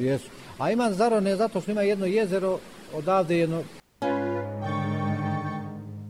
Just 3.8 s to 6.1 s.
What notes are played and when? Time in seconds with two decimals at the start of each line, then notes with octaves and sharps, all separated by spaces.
4.02 G#2 C#4 F4 B4
4.61 D3 D#3 G5 C#6 A6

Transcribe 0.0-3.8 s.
Jesu, jesu. A ima zarone zato što ima jedno jezero odavde jedno